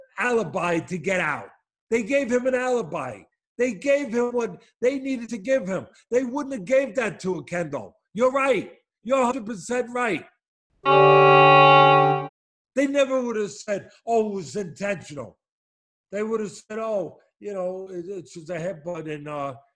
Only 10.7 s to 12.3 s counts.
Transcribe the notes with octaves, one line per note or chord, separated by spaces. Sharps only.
D3 C#4 G4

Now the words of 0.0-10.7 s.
alibi to get out. They gave him an alibi. They gave him what they needed to give him. They wouldn't have gave that to a Oquendo. You're right. You're 100% right.